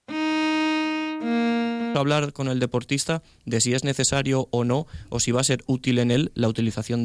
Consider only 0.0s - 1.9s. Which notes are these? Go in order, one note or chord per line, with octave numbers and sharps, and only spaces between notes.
D#4
A#3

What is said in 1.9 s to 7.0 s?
hablar con el deportista de si es necesario o no, o si va a ser útil en él la utilización